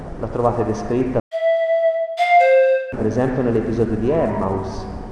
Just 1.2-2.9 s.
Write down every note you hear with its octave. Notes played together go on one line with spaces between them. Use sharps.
E5
F5
C5